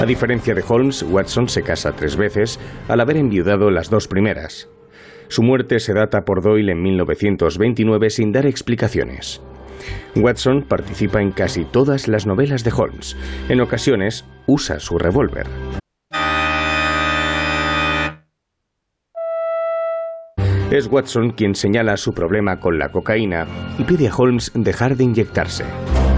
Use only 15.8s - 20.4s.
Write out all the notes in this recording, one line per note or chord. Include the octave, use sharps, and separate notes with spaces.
D#2 D4 G4 D#5 D#6 A6
E5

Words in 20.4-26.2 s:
Es Watson quien señala su problema con la cocaína y pide a Holmes dejar de inyectarse.